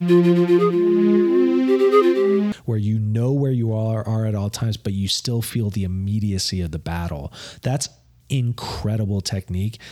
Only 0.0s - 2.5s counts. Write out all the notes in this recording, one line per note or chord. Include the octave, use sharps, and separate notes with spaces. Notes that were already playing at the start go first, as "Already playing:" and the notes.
Already playing: F3
F4
F4
F4
F4
G#4
G#3 F4
C4
C4 G4
G4
G#4
F4
G#3 G4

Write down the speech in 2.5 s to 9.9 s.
where you know where you are, are at all times, but you still feel the immediacy of the battle. That's incredible technique.